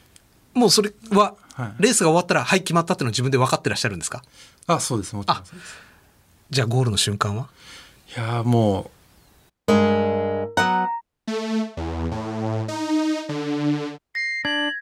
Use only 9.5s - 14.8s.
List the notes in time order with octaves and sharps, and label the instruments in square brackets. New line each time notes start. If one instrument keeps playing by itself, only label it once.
[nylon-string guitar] G2 G#3 [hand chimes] A#4
[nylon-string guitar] F#3 B3 F#5 [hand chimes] A#5
[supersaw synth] A3
E2
A2
D#4
D3
[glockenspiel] A#6 [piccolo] C7
[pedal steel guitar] D4 [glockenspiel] G#6 [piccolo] F#7